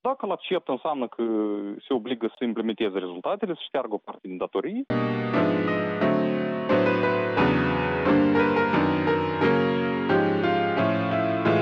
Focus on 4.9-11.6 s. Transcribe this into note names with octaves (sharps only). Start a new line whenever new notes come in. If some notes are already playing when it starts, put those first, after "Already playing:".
Already playing: B2 G3 A#3 D4 D#5
G#2 F3 G#3 B3 D4 E5
D#5
D3 F#3 A3 C4
A2 F#3 B3 D4 C5
B4
B4
E2 C#3 F#3 B3 D4 B4
G2 D3 G3 A#3 D4 C5
A#4
B4
A#4
F#2 D#3 F#3 B3 D4
A#4
C#3 F#3 A#3 C#4 A#4
G#2 F3 G#3 C#4 G4
F4
A2 F3 A3 C#4
E4
A2 E3 G#3 F4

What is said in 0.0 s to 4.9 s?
Dacă îl acceptă, înseamnă că se obligă să implementeze rezultatele, să șteargă o parte din datorii.